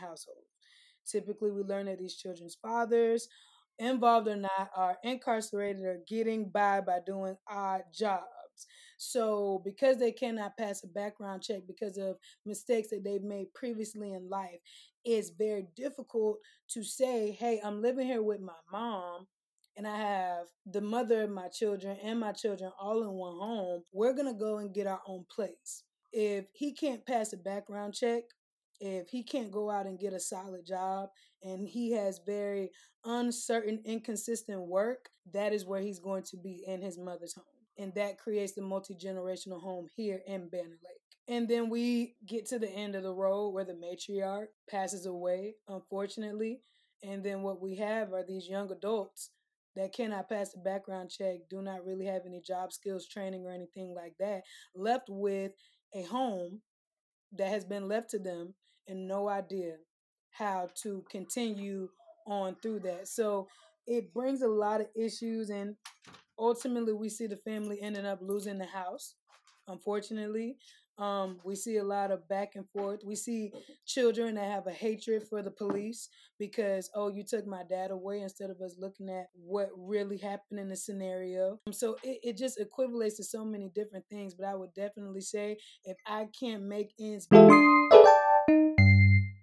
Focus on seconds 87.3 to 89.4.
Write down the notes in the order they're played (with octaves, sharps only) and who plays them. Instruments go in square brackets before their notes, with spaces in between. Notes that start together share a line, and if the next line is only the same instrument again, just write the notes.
[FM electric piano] E3 G#3 F4 G4 A4 E5
D4 C6 D#6 C7
G#4 A4 B4 D5 E5
D5 G5 A5
D#4
G2 C7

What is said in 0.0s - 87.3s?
households. Typically, we learn that these children's fathers, involved or not, are incarcerated or getting by by doing odd jobs. So, because they cannot pass a background check because of mistakes that they've made previously in life, it's very difficult to say, Hey, I'm living here with my mom and I have the mother of my children and my children all in one home. We're going to go and get our own place. If he can't pass a background check, if he can't go out and get a solid job and he has very uncertain, inconsistent work, that is where he's going to be in his mother's home and that creates the multi-generational home here in Banner Lake. And then we get to the end of the road where the matriarch passes away, unfortunately. And then what we have are these young adults that cannot pass a background check, do not really have any job skills training or anything like that, left with a home that has been left to them and no idea how to continue on through that. So it brings a lot of issues and ultimately we see the family ending up losing the house unfortunately. Um, we see a lot of back and forth. We see children that have a hatred for the police because oh you took my dad away instead of us looking at what really happened in the scenario. Um, so it, it just equivalates to so many different things but i would definitely say if i can't make ends